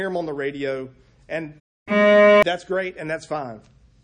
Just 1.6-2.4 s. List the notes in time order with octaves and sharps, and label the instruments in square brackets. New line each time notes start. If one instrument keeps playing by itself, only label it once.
[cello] G#3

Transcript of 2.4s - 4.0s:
that's great and that's fine.